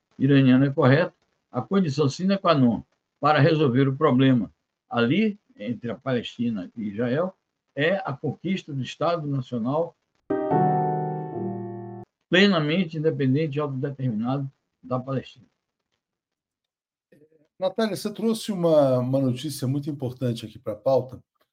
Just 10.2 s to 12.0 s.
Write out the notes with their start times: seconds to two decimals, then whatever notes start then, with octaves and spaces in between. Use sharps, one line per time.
10.30 D#4 G4
10.51 C3 D#3 G3 F#4 A4
11.33 A#2 G3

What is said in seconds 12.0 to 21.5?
plenamente independente e autodeterminado da Palestina. Natália, você trouxe uma, uma notícia muito importante aqui para a pauta,